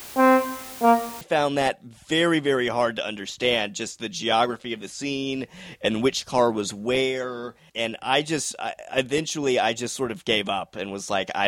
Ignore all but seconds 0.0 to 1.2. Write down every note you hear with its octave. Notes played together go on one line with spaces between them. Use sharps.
C4
A#3